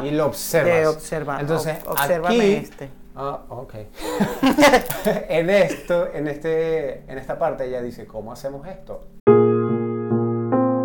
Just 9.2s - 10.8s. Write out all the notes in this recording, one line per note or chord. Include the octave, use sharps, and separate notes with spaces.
A#2 G#4
A#2
A#2
C4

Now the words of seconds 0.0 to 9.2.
Y lo observas. De observar. Entonces, aquí, este. Ah, ok. en esto, en, este, en esta parte ella dice, ¿cómo hacemos esto?